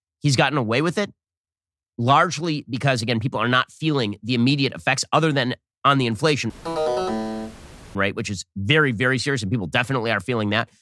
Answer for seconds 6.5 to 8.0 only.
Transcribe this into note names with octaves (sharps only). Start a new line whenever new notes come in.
E3
D#3
B2
F#3
A2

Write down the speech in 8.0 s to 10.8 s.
rate, which is very, very serious, and people definitely are feeling that.